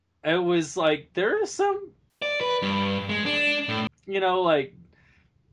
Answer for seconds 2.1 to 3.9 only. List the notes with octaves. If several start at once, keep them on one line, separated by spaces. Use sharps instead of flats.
D5
B4
G2
G#3
D4
A2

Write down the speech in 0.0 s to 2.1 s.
it was like, there is some,